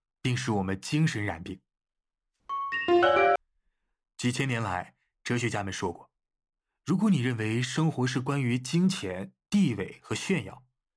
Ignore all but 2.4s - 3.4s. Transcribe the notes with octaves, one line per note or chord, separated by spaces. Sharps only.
C#6
A#6 E7 F7
F4
C#5 D5 F#5 G#5 E6 F#6
G4 F5 G#6 D7